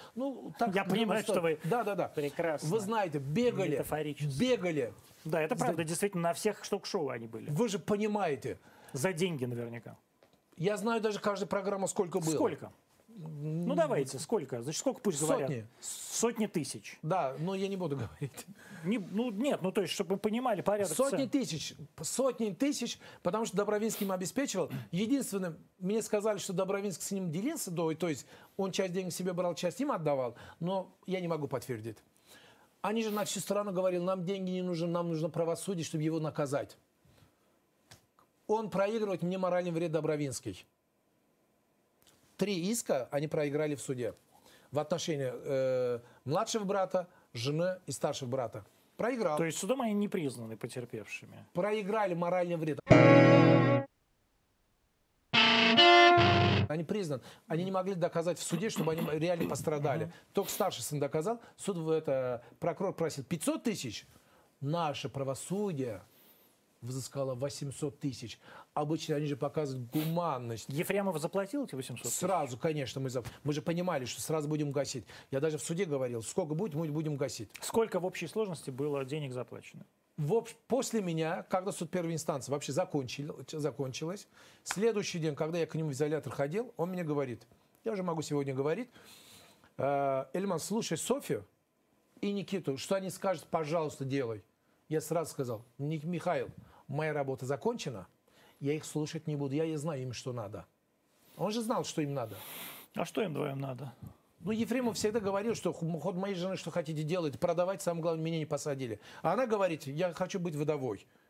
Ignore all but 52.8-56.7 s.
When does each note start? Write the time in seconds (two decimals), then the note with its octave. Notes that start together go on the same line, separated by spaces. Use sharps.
52.91 B2 D3 E3 C#4 D#4 C#5
55.34 A#3 A4
55.77 D4 F4
56.18 B1 G2